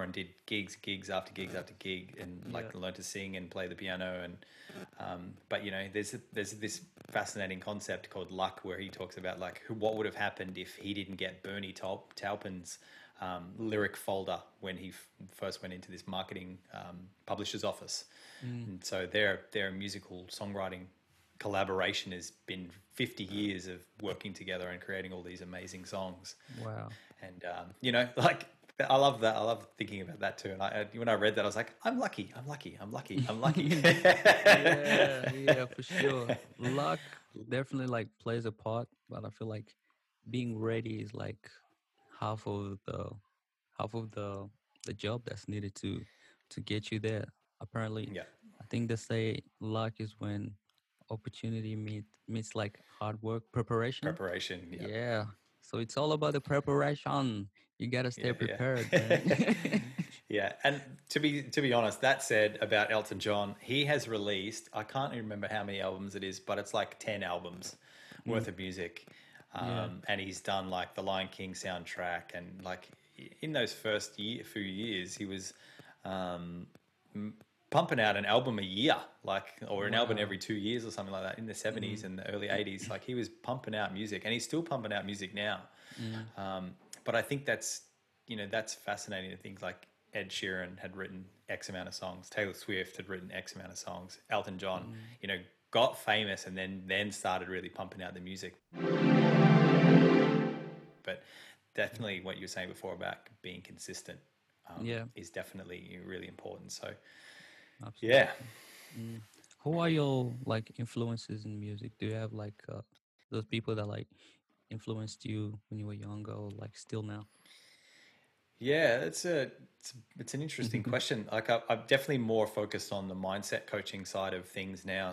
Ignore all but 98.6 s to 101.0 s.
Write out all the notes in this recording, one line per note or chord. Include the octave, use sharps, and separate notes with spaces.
D3 E3 F3 A3 C4 G4